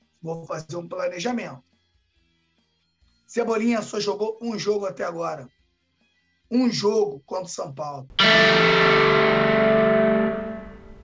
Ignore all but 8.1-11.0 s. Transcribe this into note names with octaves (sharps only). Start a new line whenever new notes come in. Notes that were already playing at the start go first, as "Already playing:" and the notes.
G3 A3